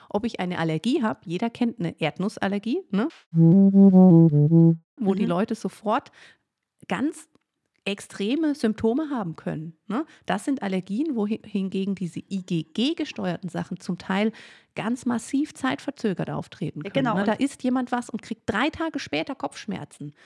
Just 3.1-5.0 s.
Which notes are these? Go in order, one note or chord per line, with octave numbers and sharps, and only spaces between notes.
E3
G3
G3
F#3
E3
D3
E3